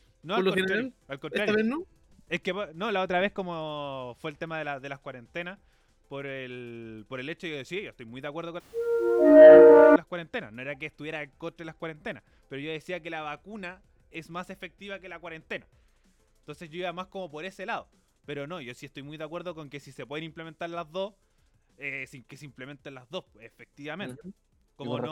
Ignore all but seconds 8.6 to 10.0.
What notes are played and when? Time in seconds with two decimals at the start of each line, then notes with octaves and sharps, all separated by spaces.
8.74 A#4
8.97 F4
9.19 D4 D#5
9.42 A#4
9.64 D4